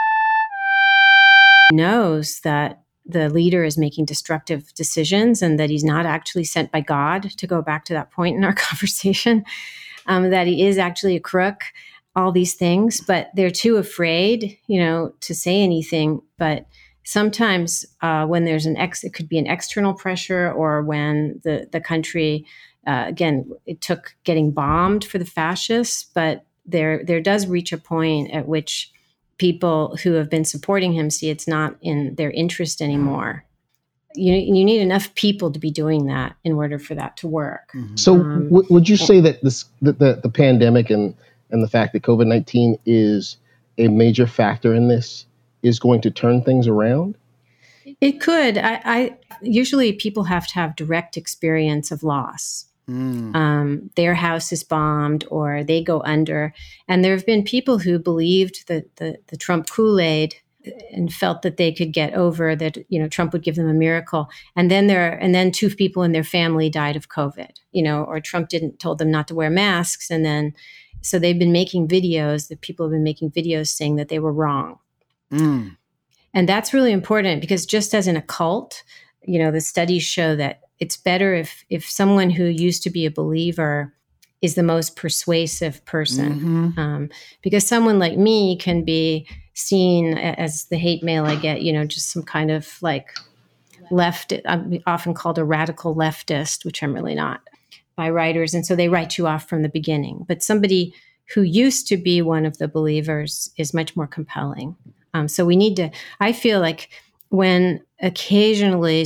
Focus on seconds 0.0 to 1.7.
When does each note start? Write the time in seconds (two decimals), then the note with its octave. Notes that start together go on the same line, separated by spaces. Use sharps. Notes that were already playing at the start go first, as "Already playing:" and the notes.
Already playing: A5
0.52 G5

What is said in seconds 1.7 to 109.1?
knows that the leader is making destructive decisions and that he's not actually sent by God to go back to that point in our conversation um, that he is actually a crook all these things but they're too afraid you know to say anything. But sometimes uh, when there's an ex it could be an external pressure or when the the country Uh, again, it took getting bombed for the fascists, but there there does reach a point at which people who have been supporting him see it's not in their interest anymore. You, you need enough people to be doing that in order for that to work. Mm-hmm. So, um, w- would you say that this that the, the pandemic and and the fact that COVID nineteen is a major factor in this is going to turn things around? It could. I, I usually people have to have direct experience of loss. Mm. Um, their house is bombed or they go under. And there have been people who believed that the, the Trump Kool Aid and felt that they could get over that you know Trump would give them a miracle and then there and then two people in their family died of covid you know or Trump didn't told them not to wear masks and then so they've been making videos that people have been making videos saying that they were wrong mm. and that's really important because just as in a cult you know the studies show that it's better if if someone who used to be a believer is the most persuasive person. Mm-hmm. um, because someone like me can be seen as the hate mail i get you know just some kind of like left i'm often called a radical leftist which i'm really not by writers. And so they write you off from the beginning. But somebody who used to be one of the believers is much more compelling. Um, so we need to i feel like when occasionally